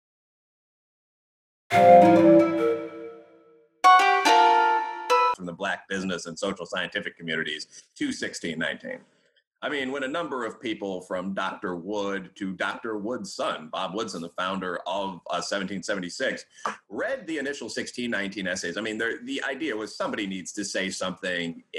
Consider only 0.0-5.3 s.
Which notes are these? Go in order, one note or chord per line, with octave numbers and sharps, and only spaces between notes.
C3 F3 G3 F5
F3 D#4 E4
E3 D5
E4
A#4
F#5 C#6
G4 D6
D4 F4 A4 A#4
B4 E6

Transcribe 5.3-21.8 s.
from the Black business and social scientific communities to 1619. I mean, when a number of people from Dr. Wood to Dr. Wood's son, Bob Woodson, the founder of uh, 1776, read the initial 1619 essays, I mean, the idea was somebody needs to say something